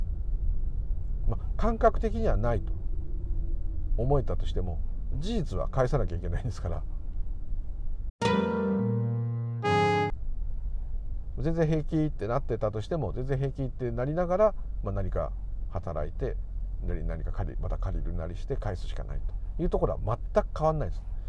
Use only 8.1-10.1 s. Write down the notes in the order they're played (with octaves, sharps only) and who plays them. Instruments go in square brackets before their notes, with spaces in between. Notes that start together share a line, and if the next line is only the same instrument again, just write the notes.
[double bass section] F2 G3 A3 [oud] A#4 B4
[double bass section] A#2
[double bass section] F2 G#2 D3 [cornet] G#4